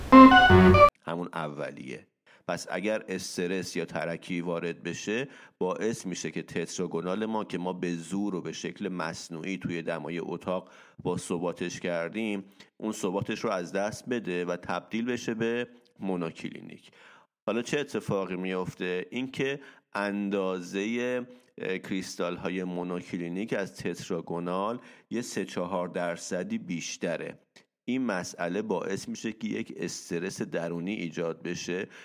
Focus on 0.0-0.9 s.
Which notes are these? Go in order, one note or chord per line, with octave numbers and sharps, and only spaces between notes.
C4
F#5
F#2
D5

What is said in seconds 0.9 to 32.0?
همون اولیه. پس اگر استرس یا ترکی وارد بشه باعث میشه که tetragonal ما که ما به زور و به شکل مصنوعی توی دمای اتاق با ثباتش کردیم اون ثباتش رو از دست بده و تبدیل بشه به monoclinic. حالا چه اتفاقی میافته؟ اینکه اندازه کریستال های monoclinic از tetragonal یه سه چهار درصدی بیشتره. این مسئله باعث میشه که یک استرس درونی ایجاد بشه